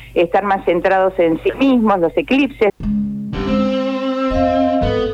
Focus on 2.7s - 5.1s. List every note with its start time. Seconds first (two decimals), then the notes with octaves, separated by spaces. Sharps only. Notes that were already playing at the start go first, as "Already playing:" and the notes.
2.80 C#3 G#3
3.33 D3 G3 C#4 D4
3.47 G#3 C4
4.31 E2 C#4 D#5 F5
4.82 G#1 G#2 B3 A4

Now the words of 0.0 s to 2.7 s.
estar más centrados en sí mismos. Los eclipses